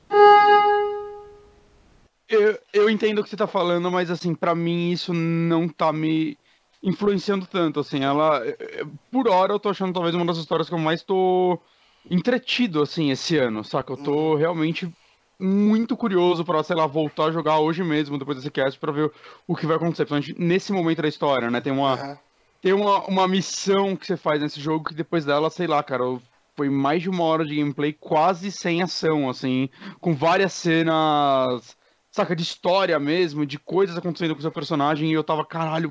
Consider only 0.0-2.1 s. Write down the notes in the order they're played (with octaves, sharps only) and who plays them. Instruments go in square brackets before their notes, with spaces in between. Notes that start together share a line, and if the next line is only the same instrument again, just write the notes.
[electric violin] G#4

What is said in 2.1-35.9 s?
eu, eu entendo o que você tá falando, mas assim, para mim isso não tá me influenciando tanto, assim, ela, por hora eu tô achando talvez uma das histórias que eu mais tô entretido, assim, esse ano, saca? Eu tô uhum. realmente muito curioso para sei lá, voltar a jogar hoje mesmo, depois desse cast, pra ver o que vai acontecer. Principalmente nesse momento da história, né? Tem uma. Uhum. Tem uma, uma missão que você faz nesse jogo que depois dela, sei lá, cara, foi mais de uma hora de gameplay quase sem ação, assim, com várias cenas saca, de história mesmo, de coisas acontecendo com o seu personagem, e eu tava, caralho,